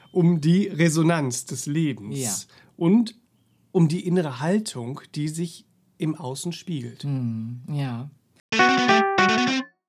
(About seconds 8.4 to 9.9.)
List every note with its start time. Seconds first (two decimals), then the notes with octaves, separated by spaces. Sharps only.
8.53 A3
8.59 B3 F#4
8.69 C4
8.79 B3
8.88 A3 G4
9.18 G3 F#4
9.29 A3
9.38 B3
9.48 C4